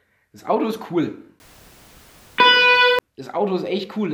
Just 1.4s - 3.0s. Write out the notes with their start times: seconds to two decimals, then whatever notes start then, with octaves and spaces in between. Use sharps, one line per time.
2.40 B4